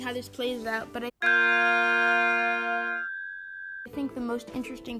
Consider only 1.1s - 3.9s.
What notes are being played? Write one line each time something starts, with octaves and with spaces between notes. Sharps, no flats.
A#3 F4 F6 G6 G#6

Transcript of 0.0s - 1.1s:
how this plays out. But I